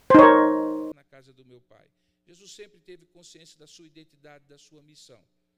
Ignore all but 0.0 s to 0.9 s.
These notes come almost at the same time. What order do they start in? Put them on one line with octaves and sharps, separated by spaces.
C5 D#4 C#5 A#4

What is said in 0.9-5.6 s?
na casa do meu pai. Jesus sempre teve consciência da sua identidade, da sua missão.